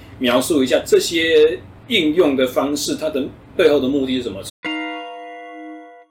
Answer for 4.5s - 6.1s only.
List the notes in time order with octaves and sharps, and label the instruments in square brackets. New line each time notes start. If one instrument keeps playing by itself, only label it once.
[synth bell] D#4 C#6 [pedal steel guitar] B4 F5 A#5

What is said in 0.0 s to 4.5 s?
描述一下这些应用的方式，它的背后的目的是什么？